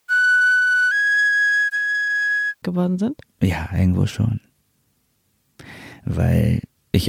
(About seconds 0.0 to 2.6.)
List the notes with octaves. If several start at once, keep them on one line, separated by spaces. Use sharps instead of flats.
F#6
G#6
G#6